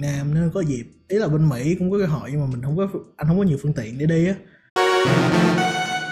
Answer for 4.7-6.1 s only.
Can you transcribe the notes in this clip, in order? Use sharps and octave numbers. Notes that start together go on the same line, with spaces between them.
F#4 A#4 C#5
C3 D#3 F3
D#3 F3 A3
F#5